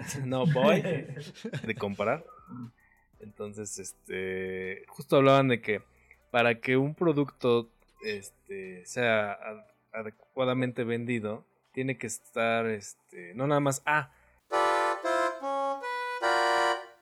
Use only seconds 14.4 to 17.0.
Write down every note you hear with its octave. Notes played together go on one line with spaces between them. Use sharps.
F4 G4 A4 B4 D5
E4 F4 C5
C#4
B4
F4 F#4 A#4 D5 G5 B5